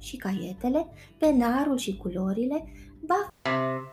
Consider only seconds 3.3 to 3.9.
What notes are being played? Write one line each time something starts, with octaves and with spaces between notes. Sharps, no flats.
C3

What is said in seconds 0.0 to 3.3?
și caietele, penarul și culorile, ba